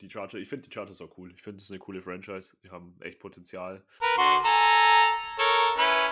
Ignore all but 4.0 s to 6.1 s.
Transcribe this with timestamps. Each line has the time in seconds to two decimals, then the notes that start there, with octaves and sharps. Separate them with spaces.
4.02 A#4 B4
4.18 D3 F#4 C6
4.45 A4 G#5 A#5
5.39 A4 A#4 C#5
5.78 C#4 E4 B4